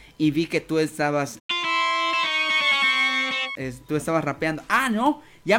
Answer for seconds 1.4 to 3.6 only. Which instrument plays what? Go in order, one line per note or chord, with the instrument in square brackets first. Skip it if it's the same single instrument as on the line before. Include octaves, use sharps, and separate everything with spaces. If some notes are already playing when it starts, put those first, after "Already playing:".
[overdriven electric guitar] F4
[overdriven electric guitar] E4 [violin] C6
[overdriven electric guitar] E4
[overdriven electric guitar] D#4 [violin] C#6
[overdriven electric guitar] D#4
D4
C#4
C4
C4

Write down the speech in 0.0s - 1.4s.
y vi que tú estabas,